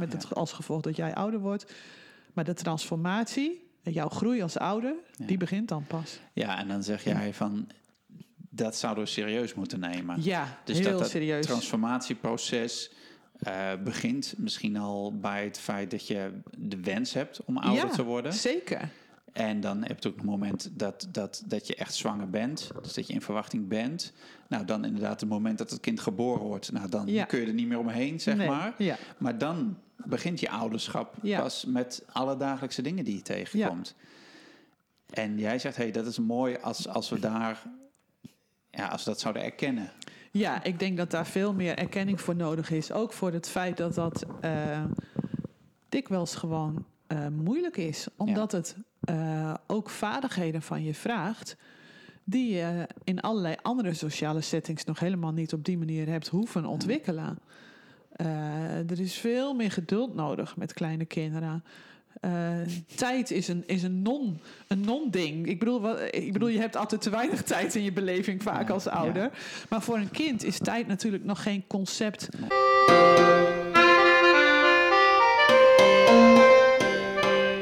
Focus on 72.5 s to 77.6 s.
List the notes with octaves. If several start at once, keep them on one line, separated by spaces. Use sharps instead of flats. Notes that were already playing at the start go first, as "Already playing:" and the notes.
Already playing: C4 G4
F3
F3
C4 F4
G4
F4
F4
D4
F4
G4
A#4
D5
C4 C5
G3
A#3
C4
G3
D5
G3 C5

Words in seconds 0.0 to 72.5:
Met het als gevolg dat jij ouder wordt. Maar de transformatie, jouw groei als ouder... Ja. die begint dan pas. Ja, en dan zeg jij van dat zouden we serieus moeten nemen. Ja, dus heel dat dat serieus. transformatieproces eh, begint misschien al bij het feit dat je de wens hebt om ouder ja, te worden. zeker. En dan heb je ook het moment dat, dat, dat je echt zwanger bent. Dus dat je in verwachting bent. Nou, dan inderdaad het moment dat het kind geboren wordt. Nou, dan Ja. kun je er niet meer omheen, zeg Nee, maar. ja. Maar dan begint je ouderschap Ja. pas met alle dagelijkse dingen die je tegenkomt. En jij zegt, hey, dat is mooi als, als we daar... Ja, als we dat zouden erkennen. Ja, ik denk dat daar veel meer erkenning voor nodig is. Ook voor het feit dat dat eh, dikwijls gewoon eh, moeilijk is. Omdat het eh, ook vaardigheden van je vraagt... die je in allerlei andere sociale settings... nog helemaal niet op die manier hebt hoeven ontwikkelen. Eh, er is veel meer geduld nodig met kleine kinderen. Eh, tijd is een, is een non- een non-ding. ik, bedoel, wat, ik bedoel, je hebt altijd te weinig tijd in je beleving vaak Ja, als ouder. ja. Maar voor een kind is tijd natuurlijk nog geen concept